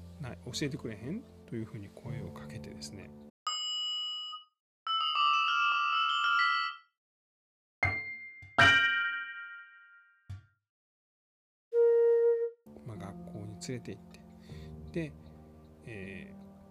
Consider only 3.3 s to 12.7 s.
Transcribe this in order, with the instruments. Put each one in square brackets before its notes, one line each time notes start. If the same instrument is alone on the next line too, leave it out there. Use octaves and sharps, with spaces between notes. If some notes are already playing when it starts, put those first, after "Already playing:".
[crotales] D#6
E6
D#6
D6
E7
F6
D6
E6
G7
F6
B6
[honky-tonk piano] C7
F6 G6 A#6 D7 F#7
[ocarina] A#4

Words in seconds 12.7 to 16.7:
まあ、学校に連れて行ってで、えー、